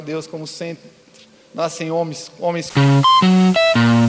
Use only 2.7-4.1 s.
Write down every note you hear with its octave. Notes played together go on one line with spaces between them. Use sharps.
C#3
C6
F#3
E5
A#2